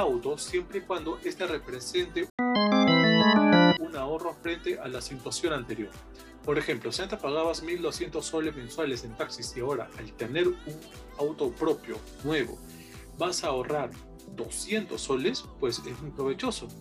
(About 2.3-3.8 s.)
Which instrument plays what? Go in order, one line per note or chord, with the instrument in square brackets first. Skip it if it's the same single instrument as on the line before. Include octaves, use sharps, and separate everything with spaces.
[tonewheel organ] B3
G#3 C6
C4 D6
E3 B5
A3
G#3
D4
F3 B5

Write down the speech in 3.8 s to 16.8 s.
un ahorro frente a la situación anterior. Por ejemplo, si antes pagabas 1.200 soles mensuales en taxis y ahora al tener un auto propio, nuevo, vas a ahorrar 200 soles, pues es muy provechoso,